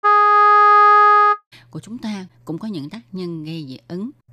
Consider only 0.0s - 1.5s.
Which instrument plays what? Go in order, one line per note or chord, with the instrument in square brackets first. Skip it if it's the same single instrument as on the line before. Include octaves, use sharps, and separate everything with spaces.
[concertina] G#4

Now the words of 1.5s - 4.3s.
của chúng ta cũng có những tác nhân gây dị ứng.